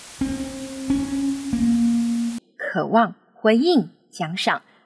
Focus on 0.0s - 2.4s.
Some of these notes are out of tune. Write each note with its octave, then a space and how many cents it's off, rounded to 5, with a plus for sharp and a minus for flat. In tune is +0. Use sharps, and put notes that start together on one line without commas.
C4 +35
C#4 -10
A#3 +10